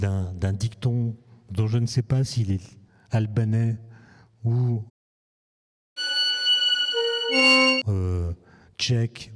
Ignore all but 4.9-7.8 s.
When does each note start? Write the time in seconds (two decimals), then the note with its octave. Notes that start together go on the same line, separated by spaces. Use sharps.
5.98 F#6
6.94 A#4
7.32 C4 C#7 F7